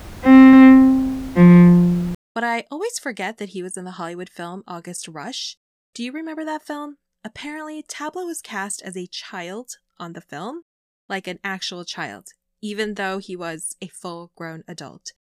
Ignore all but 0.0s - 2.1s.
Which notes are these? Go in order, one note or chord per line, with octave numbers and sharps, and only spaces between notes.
C4
F3